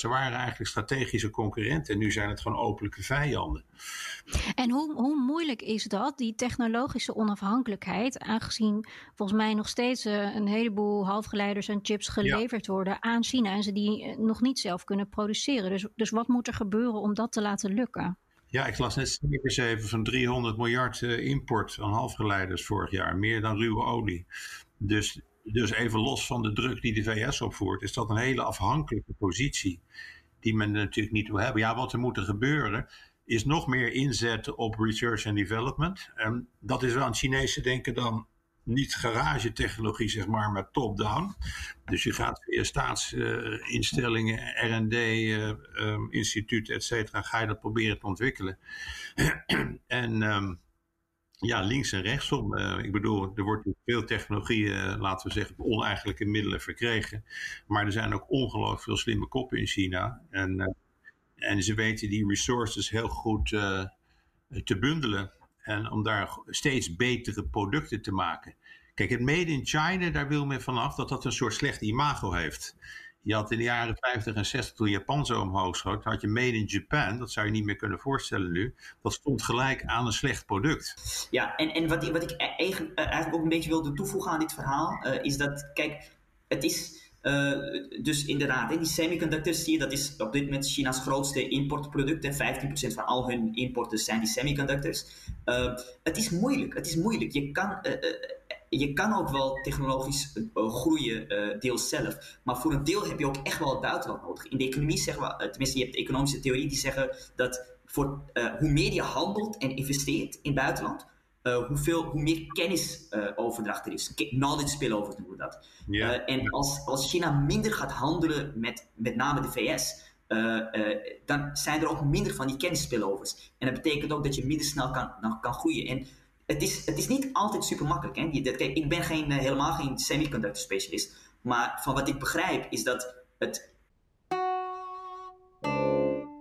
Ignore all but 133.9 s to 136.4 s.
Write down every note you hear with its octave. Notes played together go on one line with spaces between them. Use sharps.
F#4
C#2 D4 C5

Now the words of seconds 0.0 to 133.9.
Ze waren eigenlijk strategische concurrenten en nu zijn het gewoon openlijke vijanden. En hoe, hoe moeilijk is dat, die technologische onafhankelijkheid, aangezien volgens mij nog steeds uh, een heleboel halfgeleiders en chips geleverd worden aan China en ze die nog niet zelf kunnen produceren? Dus, dus wat moet er gebeuren om dat te laten lukken? Ja, ik las net cijfers even van 300 miljard uh, import aan halfgeleiders vorig jaar. Meer dan ruwe olie. Dus dus even los van de druk die de VS opvoert, is dat een hele afhankelijke positie die men natuurlijk niet wil hebben. Ja, wat er moet gebeuren is nog meer inzetten op research and development. En dat is wel een Chinese denken dan niet garagetechnologie, zeg maar, maar top-down. Dus je gaat via staatsinstellingen, R&D, uh, um, instituten, et cetera, ga je dat proberen te ontwikkelen. en um, ja, links en rechtsom. Uh, ik bedoel, er wordt veel technologie, uh, laten we zeggen, oneigenlijke middelen verkregen. Maar er zijn ook ongelooflijk veel slimme koppen in China. En, en ze weten die resources heel goed te bundelen. En om daar steeds betere producten te maken. Kijk, het made in China, daar wil men vanaf dat dat een soort slecht imago heeft. Je had in de jaren 50 en 60, toen Japan zo omhoog schoot, had je Made in Japan. Dat zou je niet meer kunnen voorstellen nu. Dat stond gelijk aan een slecht product. Ja, en, en wat, wat ik e-, eigenlijk, eh, ook een beetje wilde toevoegen aan dit verhaal, uh, is dat, kijk, het is. Uh, dus inderdaad, die semiconductors zie je, dat is op dit moment China's grootste importproduct. 15% van al hun importen zijn die semiconductors. Uh, het is moeilijk, het is moeilijk. Je kan, uh, je kan ook wel technologisch groeien, deels zelf. Maar voor een deel heb je ook echt wel het buitenland nodig. In de economie zeggen we, tenminste, je hebt de economische theorie die zeggen dat voor, hoe meer je handelt en investeert in het buitenland, hoeveel, hoe meer kennisoverdracht er is. Knowledge spillover noemen we dat. Yeah. en als, als China minder gaat handelen met met name de VS. dan zijn er ook minder van die kennisspillovers. En dat betekent ook dat je minder snel kan, kan groeien. En het is, het is niet altijd super makkelijk. Hè? Kijk, ik ben geen, uh, helemaal geen semiconductor specialist. Maar van wat ik begrijp is dat het,